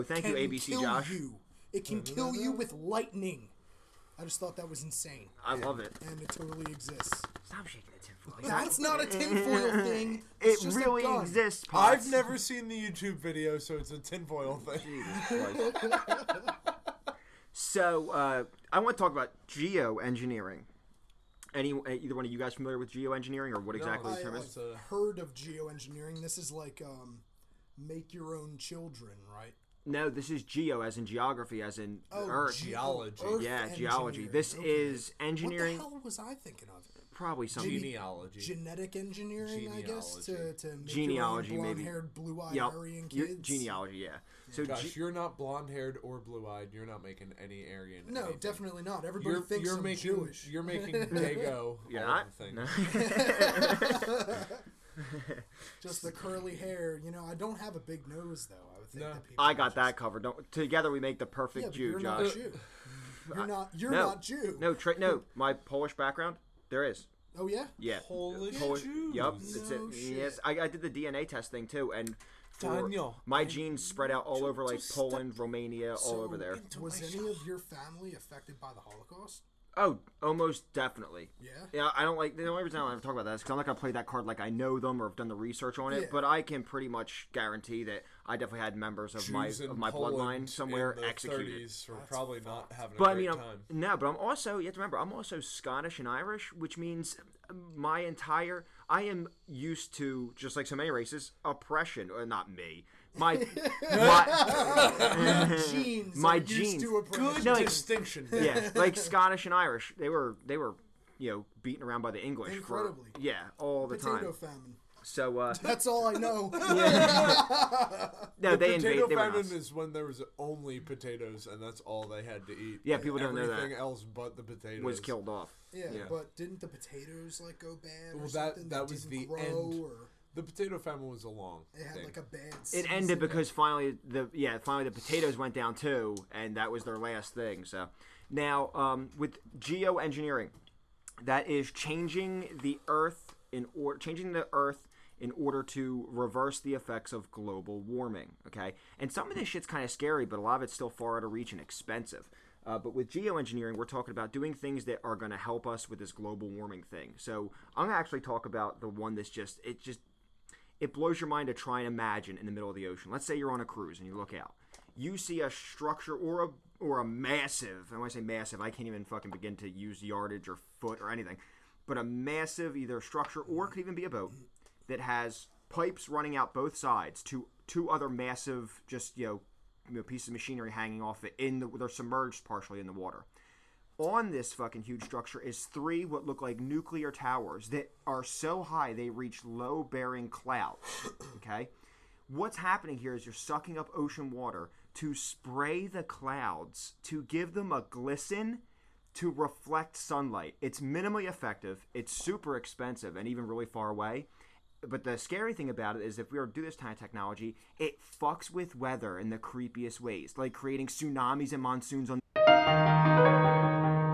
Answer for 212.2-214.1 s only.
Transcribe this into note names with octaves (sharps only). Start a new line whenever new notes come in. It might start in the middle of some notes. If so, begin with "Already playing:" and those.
D#5
D#4 F5
D#3
D#3
D#4
B4
D#3 C#5
D#3
D#3
D#3